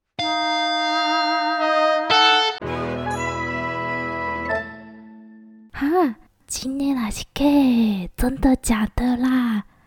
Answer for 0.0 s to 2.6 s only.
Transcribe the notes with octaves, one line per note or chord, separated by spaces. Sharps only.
D#4 F5
D#5
A4 F#5